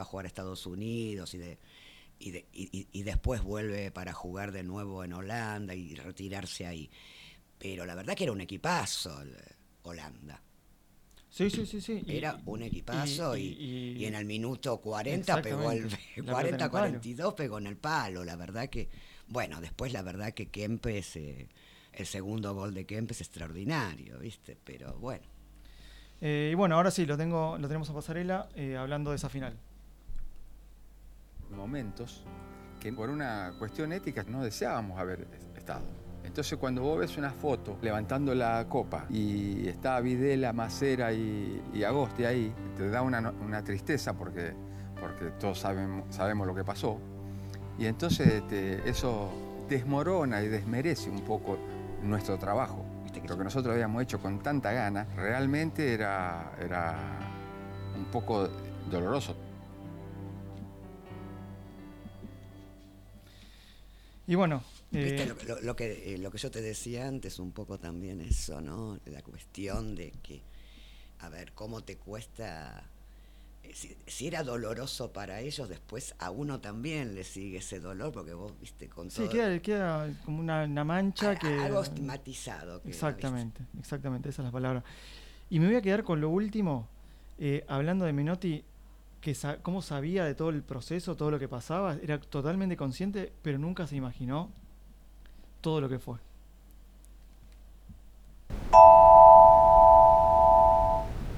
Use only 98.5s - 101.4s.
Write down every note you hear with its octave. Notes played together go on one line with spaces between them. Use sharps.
E5 F#5 A5 B5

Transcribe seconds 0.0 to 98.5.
a jugar a Estados Unidos y de, y, de, y, y, después vuelve para jugar de nuevo en Holanda y retirarse ahí. Pero la verdad que era un equipazo Holanda. Sí, sí, sí, sí. Era un equipazo y, y, y, en el minuto 40 pegó el 40-42 pegó en el palo. La verdad que, bueno, después la verdad que Kempes, eh, el segundo gol de Kempes es extraordinario, ¿viste? Pero bueno. Eh, y bueno, ahora sí, lo tengo, lo tenemos a pasarela eh, hablando de esa final. Momentos que por una cuestión ética no deseábamos haber estado. Entonces cuando vos ves una foto levantando la copa y está Videla, Macera y, y Agosti ahí, te da una, una tristeza porque, porque todos sabemos, sabemos lo que pasó. Y entonces te, eso desmorona y desmerece un poco nuestro trabajo. Lo que nosotros habíamos hecho con tanta gana realmente era, era un poco doloroso. Y bueno, eh, lo, lo, lo, que, eh, lo que yo te decía antes, un poco también eso, ¿no? La cuestión de que, a ver, cómo te cuesta. Eh, si, si, era doloroso para ellos, después a uno también le sigue ese dolor, porque vos, viste, con todo. Sí, queda, queda como una, una mancha a, que. Algo estigmatizado. Queda, exactamente, ¿viste? exactamente, esa es la palabra. Y me voy a quedar con lo último, eh, hablando de Menotti, que cómo sabía de todo el proceso, todo lo que pasaba, era totalmente consciente, pero nunca se imaginó todo lo que fue.